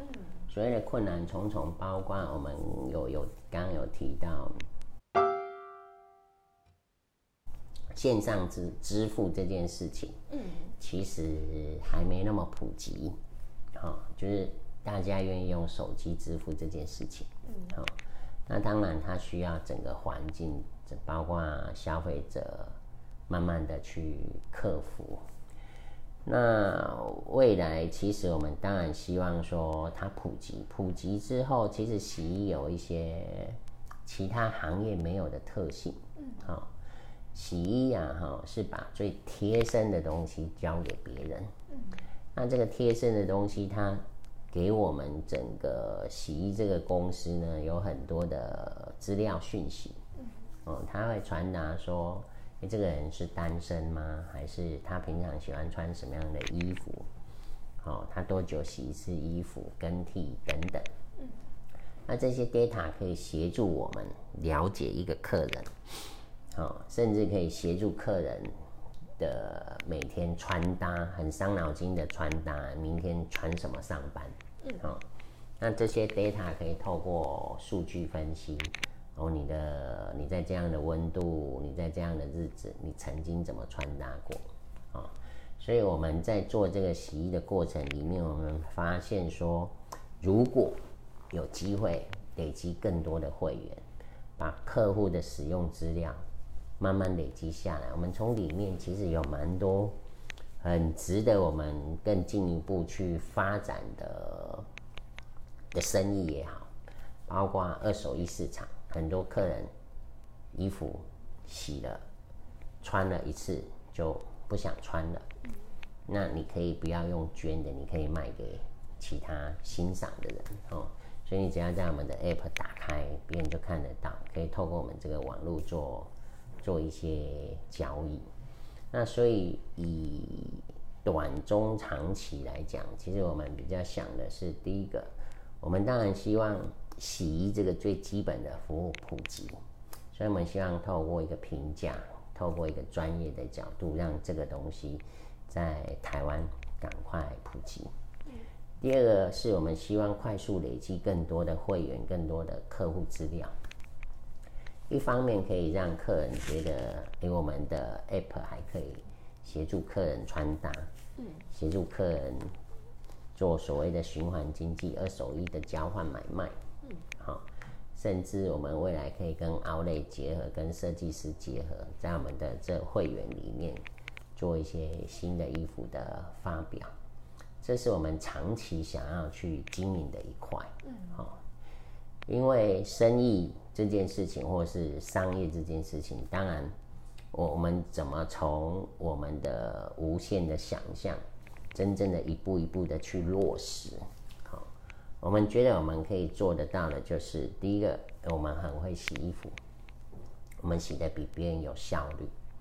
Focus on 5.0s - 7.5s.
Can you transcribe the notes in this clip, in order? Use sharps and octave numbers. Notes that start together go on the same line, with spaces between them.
G4 F5 D6 E6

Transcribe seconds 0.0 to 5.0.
嗯。所谓的困难重重，包括我们有有刚刚有提到